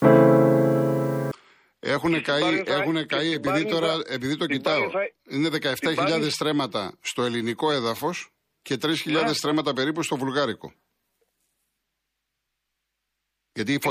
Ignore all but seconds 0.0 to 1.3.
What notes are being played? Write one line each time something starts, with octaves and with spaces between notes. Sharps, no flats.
C#3 E3 A3 C4 E4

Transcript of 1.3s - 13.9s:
Έχουν Στην καεί, Πάρνηθα- έχουν καεί στην επειδή Πάρνηθα- τώρα, επειδή το στην κοιτάω, Πάρνηθα- είναι 17.000 στην Πάρνηθα- στρέμματα στο ελληνικό έδαφος και 3.000 Ναι. στρέμματα περίπου στο βουλγάρικο. Γιατί η φωτιά...